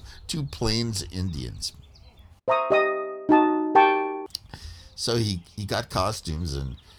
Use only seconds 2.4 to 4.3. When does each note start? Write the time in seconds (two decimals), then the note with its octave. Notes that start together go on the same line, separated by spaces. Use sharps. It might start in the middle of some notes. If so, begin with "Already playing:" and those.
2.48 C5 E5 A#5 C#6 D#6
2.70 G4 D#5 D#6
3.29 D#4 F#4 A5 D#6
3.75 G4 A#4 G5 A5 C#6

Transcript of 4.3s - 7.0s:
So he he got costumes, and